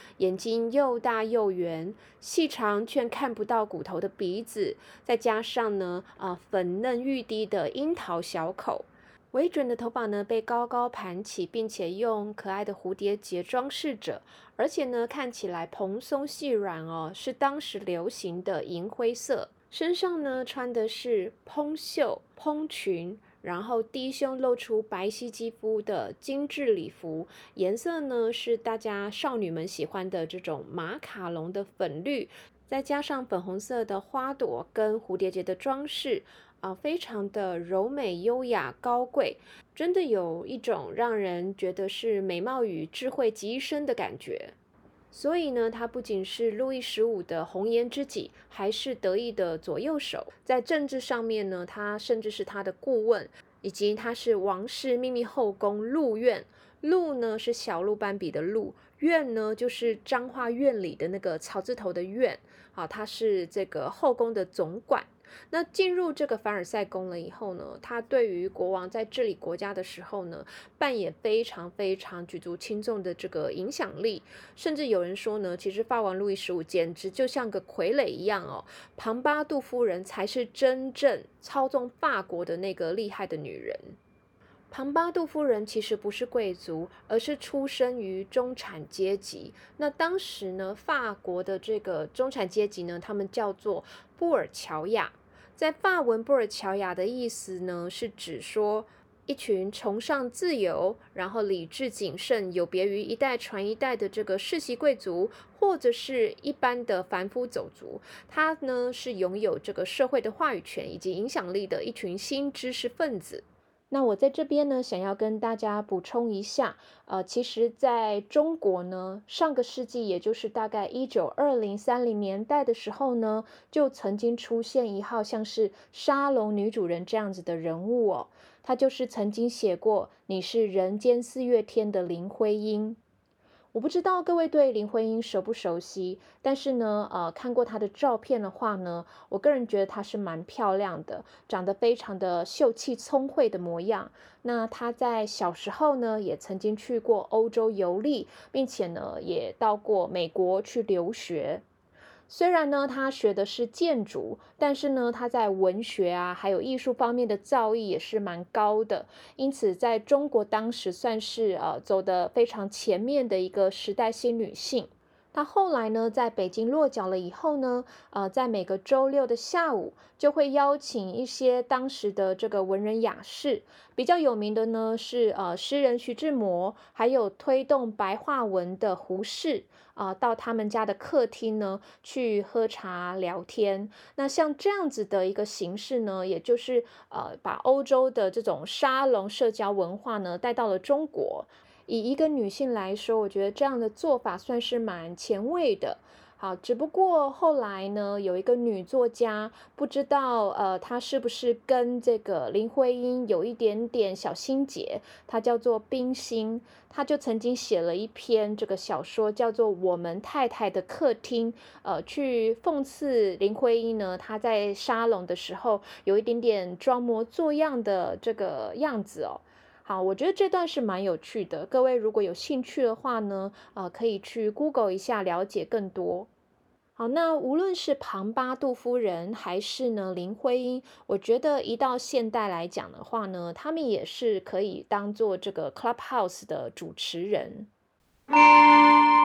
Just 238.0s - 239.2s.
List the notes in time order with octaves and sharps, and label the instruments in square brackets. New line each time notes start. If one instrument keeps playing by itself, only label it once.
[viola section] D4 C6 [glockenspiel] A#5 D7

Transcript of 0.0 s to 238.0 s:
眼睛又大又圆，细长却看不到骨头的鼻子，再加上呢，啊，粉嫩欲滴的樱桃小口。微卷的头发呢，被高高盘起，并且用可爱的蝴蝶结装饰着，而且呢，看起来蓬松细软哦，是当时流行的银灰色。身上呢，穿的是蓬袖、蓬裙，然后低胸露出白皙肌肤的精致礼服，颜色呢是大家少女们喜欢的这种马卡龙的粉绿，再加上粉红色的花朵跟蝴蝶结的装饰。啊，非常的柔美、优雅、高贵，真的有一种让人觉得是美貌与智慧集一身的感觉。所以呢，他不仅是路易十五的红颜知己，还是得意的左右手。在政治上面呢，他甚至是他的顾问，以及他是王室秘密后宫陆院鹿呢是小鹿斑比的鹿，院呢就是彰化院里的那个草字头的院，好，他是这个后宫的总管。那进入这个凡尔赛宫了以后呢，他对于国王在治理国家的时候呢，扮演非常非常举足轻重的这个影响力。甚至有人说呢，其实法王路易十五简直就像个傀儡一样哦，庞巴杜夫人才是真正操纵法国的那个厉害的女人。庞巴杜夫人其实不是贵族，而是出生于中产阶级。那当时呢，法国的这个中产阶级呢，他们叫做布尔乔亚。在法文，布尔乔亚的意思呢，是指说一群崇尚自由，然后理智谨慎，有别于一代传一代的这个世袭贵族，或者是一般的凡夫走卒。他呢，是拥有这个社会的话语权以及影响力的一群新知识分子。那我在这边呢，想要跟大家补充一下，呃，其实在中国呢，上个世纪，也就是大概一九二零三零年代的时候呢，就曾经出现一号像是沙龙女主人这样子的人物哦，她就是曾经写过《你是人间四月天》的林徽因。我不知道各位对林徽因熟不熟悉，但是呢，呃，看过她的照片的话呢，我个人觉得她是蛮漂亮的，长得非常的秀气聪慧的模样。那她在小时候呢，也曾经去过欧洲游历，并且呢，也到过美国去留学。虽然呢，他学的是建筑，但是呢，他在文学啊，还有艺术方面的造诣也是蛮高的，因此在中国当时算是呃走的非常前面的一个时代新女性。他后来呢，在北京落脚了以后呢，呃，在每个周六的下午，就会邀请一些当时的这个文人雅士，比较有名的呢是呃诗人徐志摩，还有推动白话文的胡适啊，到他们家的客厅呢去喝茶聊天。那像这样子的一个形式呢，也就是呃把欧洲的这种沙龙社交文化呢带到了中国。以一个女性来说，我觉得这样的做法算是蛮前卫的。好，只不过后来呢，有一个女作家，不知道呃，她是不是跟这个林徽因有一点点小心结？她叫做冰心，她就曾经写了一篇这个小说，叫做《我们太太的客厅》，呃，去讽刺林徽因呢，她在沙龙的时候有一点点装模作样的这个样子哦。好，我觉得这段是蛮有趣的。各位如果有兴趣的话呢，呃，可以去 Google 一下，了解更多。好，那无论是庞巴杜夫人还是呢林徽因，我觉得一到现代来讲的话呢，他们也是可以当做这个 Clubhouse 的主持人。